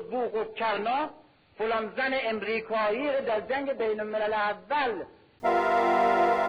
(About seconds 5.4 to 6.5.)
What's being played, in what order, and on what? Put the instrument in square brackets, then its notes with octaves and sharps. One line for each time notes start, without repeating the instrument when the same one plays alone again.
[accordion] G3 B3 F4 A#4 E5 F5